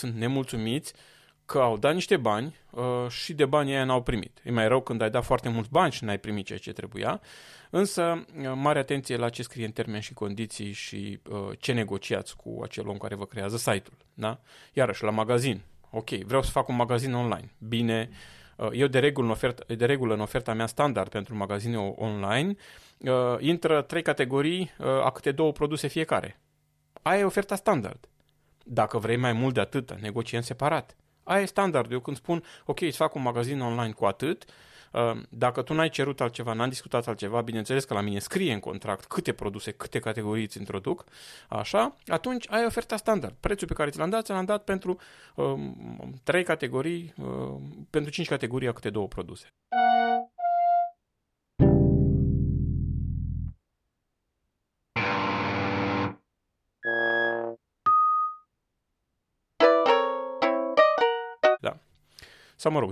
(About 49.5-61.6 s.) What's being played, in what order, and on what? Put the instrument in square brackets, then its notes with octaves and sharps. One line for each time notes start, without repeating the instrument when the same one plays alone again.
[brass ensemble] A#3 F5 F#5
F5
[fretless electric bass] E1 C#3 E3 G3
[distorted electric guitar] G2 A#2
[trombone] A#2 [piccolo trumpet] G#6
[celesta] D#6
[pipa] E4 B4 D5
C4 A4 A#4 C#5
C4 E4 C#5
D5 D#5
A#4 F#5
F#4 D#5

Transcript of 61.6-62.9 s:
da. Sau mă rog,